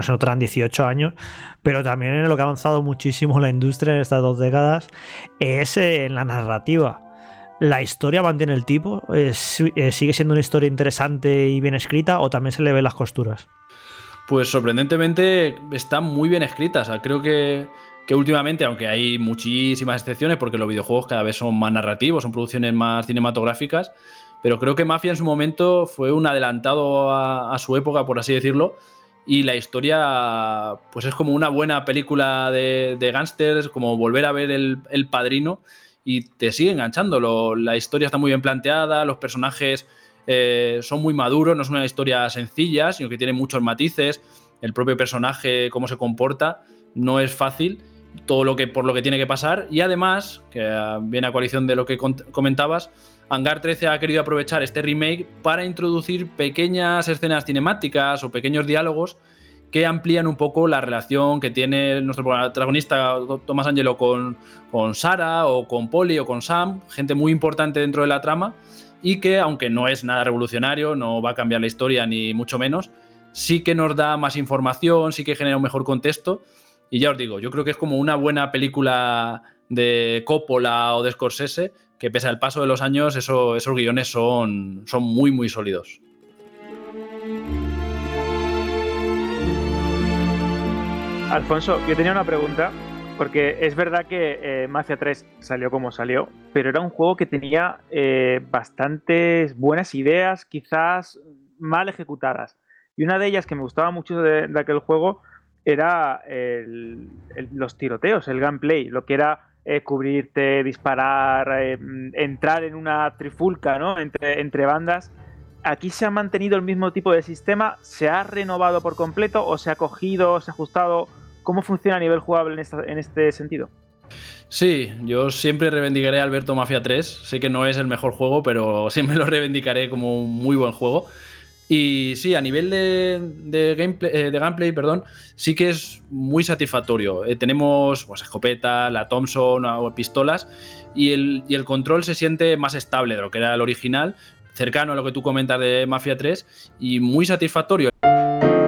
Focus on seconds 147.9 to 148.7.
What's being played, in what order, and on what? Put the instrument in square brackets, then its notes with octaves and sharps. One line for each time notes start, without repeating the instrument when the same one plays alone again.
[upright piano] D3 [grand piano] F5
[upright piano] F3 A3 C4 D#4 [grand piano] D#5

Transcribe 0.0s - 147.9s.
no se notaran 18 años, pero también en lo que ha avanzado muchísimo la industria en estas dos décadas es en la narrativa. ¿La historia mantiene el tipo? Eh, ¿Sigue siendo una historia interesante y bien escrita o también se le ven las costuras? Pues sorprendentemente está muy bien escrita. O sea, creo que que últimamente, aunque hay muchísimas excepciones, porque los videojuegos cada vez son más narrativos, son producciones más cinematográficas, pero creo que Mafia en su momento fue un adelantado a, su época, por así decirlo, y la historia pues es como una buena película de, gángsters, como volver a ver el, Padrino y te sigue enganchando. la historia está muy bien planteada, los personajes eh, son muy maduros, no es una historia sencilla, sino que tiene muchos matices, el propio personaje, cómo se comporta, no es fácil todo lo que por lo que tiene que pasar. Y además, que ah, viene a coalición de lo que comentabas, Hangar 13 ha querido aprovechar este remake para introducir pequeñas escenas cinemáticas o pequeños diálogos que amplían un poco la relación que tiene nuestro protagonista Tomás Angelo con, con Sara o con Polly o con Sam, gente muy importante dentro de la trama y que aunque no es nada revolucionario, no va a cambiar la historia ni mucho menos, sí que nos da más información, sí que genera un mejor contexto y ya os digo, yo creo que es como una buena película de Coppola o de Scorsese, que pese al paso de los años, esos guiones son, son muy, muy sólidos. Alfonso, yo tenía una pregunta, porque es verdad que eh, Mafia 3 salió como salió, pero era un juego que tenía eh, bastantes buenas ideas, quizás mal ejecutadas. Y una de ellas que me gustaba mucho de, aquel juego era los tiroteos, el gameplay, lo que era eh, cubrirte, disparar, entrar en una trifulca ¿no? entre, entre bandas aquí se ha mantenido el mismo tipo de sistema, se ha renovado por completo o se ha cogido, se ha ajustado ¿Cómo funciona a nivel jugable en, este sentido? Sí, yo siempre reivindicaré Alberto Mafia 3. Sé que no es el mejor juego, pero siempre lo reivindicaré como un muy buen juego. Y sí, a nivel de, gameplay, eh, de gameplay, perdón, sí que es muy satisfactorio. Eh, tenemos pues, escopeta, la Thompson o pistolas y el, y el, control se siente más estable de lo que era el original, cercano a lo que tú comentas de Mafia 3 y muy satisfactorio.